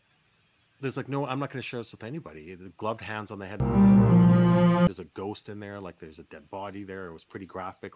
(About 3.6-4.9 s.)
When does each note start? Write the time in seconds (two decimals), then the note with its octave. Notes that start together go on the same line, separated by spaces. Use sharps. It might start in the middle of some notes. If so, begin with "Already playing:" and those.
Already playing: C2 A#2
3.72 G3
4.04 F3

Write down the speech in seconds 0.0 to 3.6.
there's like no, I'm not going to share this with anybody. The gloved hands on the head.